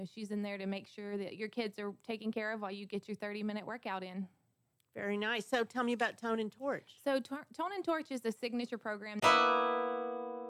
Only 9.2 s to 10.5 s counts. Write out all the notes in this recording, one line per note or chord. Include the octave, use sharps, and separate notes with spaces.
A#3 B3 E4